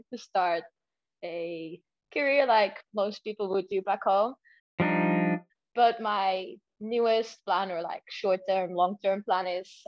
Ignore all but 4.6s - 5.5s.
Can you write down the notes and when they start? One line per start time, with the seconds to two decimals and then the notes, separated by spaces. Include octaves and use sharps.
4.80 F3 G3 D4 D#4